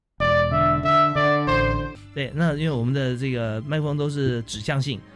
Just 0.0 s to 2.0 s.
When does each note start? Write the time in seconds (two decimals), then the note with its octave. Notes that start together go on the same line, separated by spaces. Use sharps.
0.20 E1 D5
0.52 D3 E5
0.83 D3 E5
1.16 D3 D5
1.47 A1 C5